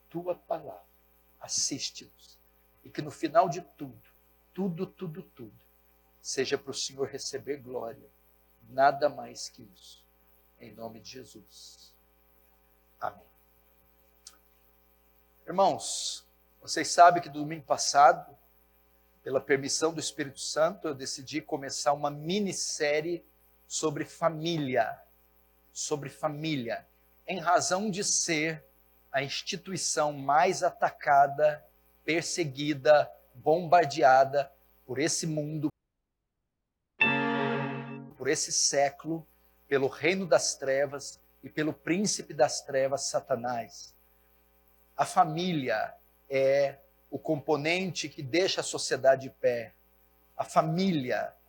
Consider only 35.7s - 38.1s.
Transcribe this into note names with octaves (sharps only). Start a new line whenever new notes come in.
C#3 A#3 A5